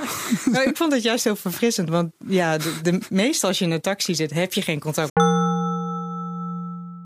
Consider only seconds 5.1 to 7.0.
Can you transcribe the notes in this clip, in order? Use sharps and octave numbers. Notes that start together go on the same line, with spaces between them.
F3 E6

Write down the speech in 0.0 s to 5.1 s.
Nou, ik vond het juist heel verfrissend. Want ja, de, de, meestal als je in een taxi zit, heb je geen contact